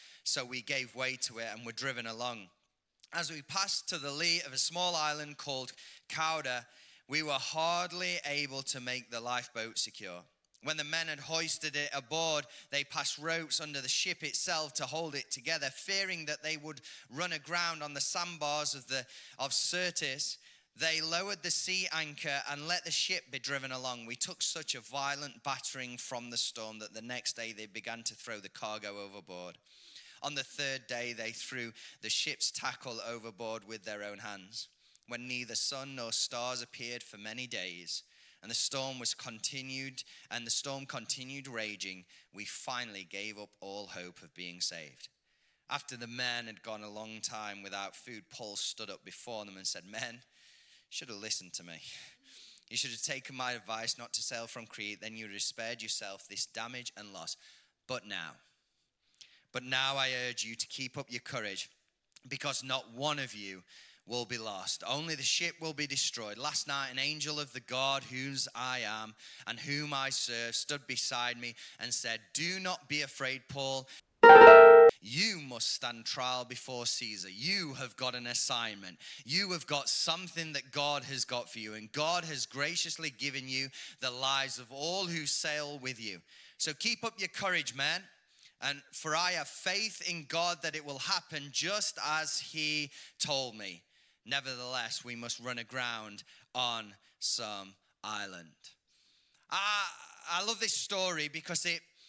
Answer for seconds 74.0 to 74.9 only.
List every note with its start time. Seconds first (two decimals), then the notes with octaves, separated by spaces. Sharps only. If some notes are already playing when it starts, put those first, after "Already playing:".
74.23 A#4
74.29 G5
74.35 A4
74.41 A#4
74.47 E5